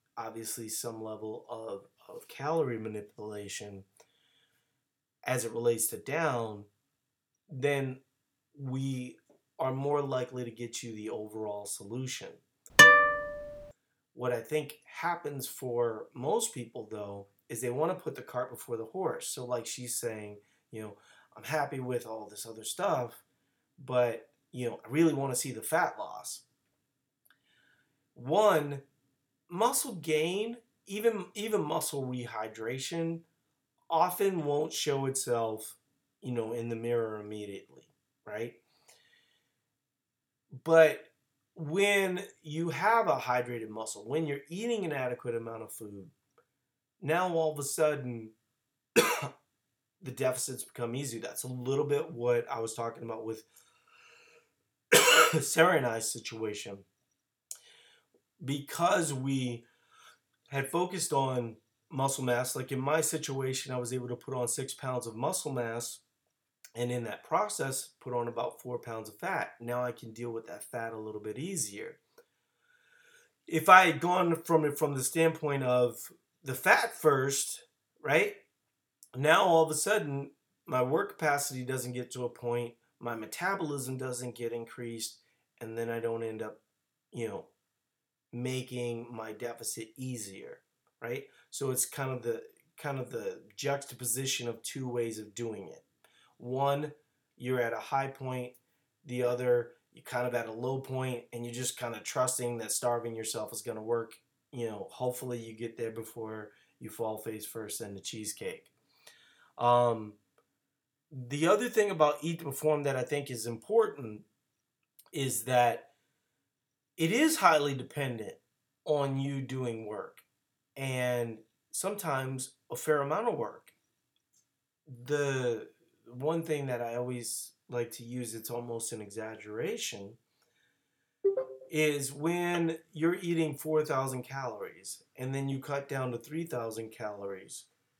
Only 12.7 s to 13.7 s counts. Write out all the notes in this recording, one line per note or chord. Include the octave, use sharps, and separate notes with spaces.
D5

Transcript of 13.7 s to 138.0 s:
What I think happens for most people, though, is they want to put the cart before the horse. So, like she's saying, you know, I'm happy with all this other stuff, but, you know, I really want to see the fat loss. One, muscle gain, even even muscle rehydration, often won't show itself, you know, in the mirror immediately, right? But when you have a hydrated muscle, when you're eating an adequate amount of food, now all of a sudden the deficits become easy. That's a little bit what I was talking about with Sarah and I's situation. Because we had focused on muscle mass, like in my situation, I was able to put on six pounds of muscle mass and in that process put on about four pounds of fat. Now I can deal with that fat a little bit easier. If I had gone from it from the standpoint of the fat first, right? Now all of a sudden my work capacity doesn't get to a point, my metabolism doesn't get increased, and then I don't end up, you know, making my deficit easier, right? So it's kind of the kind of the juxtaposition of two ways of doing it. One, you're at a high point, the other, you're kind of at a low point, and you're just kind of trusting that starving yourself is going to work. You know, hopefully you get there before you fall face first in the cheesecake. Um, the other thing about Eat to Perform that I think is important is that it is highly dependent on you doing work and sometimes a fair amount of work. The one thing that I always like to use, it's almost an exaggeration, is when you're eating 4,000 calories and then you cut down to 3,000 calories.